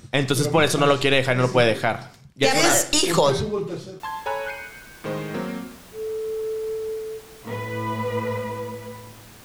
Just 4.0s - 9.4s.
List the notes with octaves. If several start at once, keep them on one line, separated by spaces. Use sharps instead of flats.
A5 C6 G#6
A4 C#5 G#5 A#5 B5 F#6
F#6 G6 C7 C#7 D#7
A2 D#3 G#3 C5 D#5
F#3 A#3 C4
A4
A2 B4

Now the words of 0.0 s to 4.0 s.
Entonces por eso no lo quiere dejar y no lo puede dejar. Ya ¿Tienes hijos?